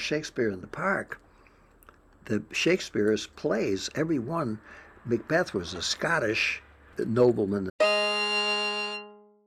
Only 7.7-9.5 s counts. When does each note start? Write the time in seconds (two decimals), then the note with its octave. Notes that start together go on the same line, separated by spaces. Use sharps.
7.80 G#3 D#5 F6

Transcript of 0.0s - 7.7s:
Shakespeare in the Park, the Shakespeare's plays, every one, Macbeth was a Scottish nobleman,